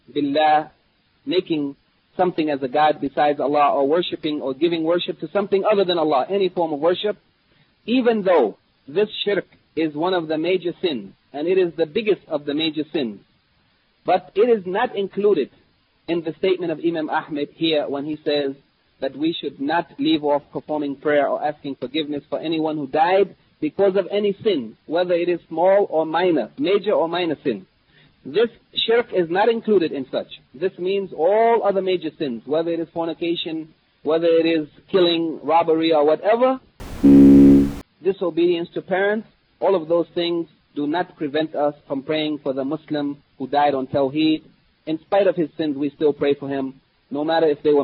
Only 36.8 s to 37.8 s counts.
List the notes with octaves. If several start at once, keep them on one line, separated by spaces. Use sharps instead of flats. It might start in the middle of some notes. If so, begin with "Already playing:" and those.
C#2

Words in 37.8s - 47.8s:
disobedience to parents, all of those things do not prevent us from praying for the Muslim who died on Tawheed. In spite of his sins, we still pray for him, no matter if they were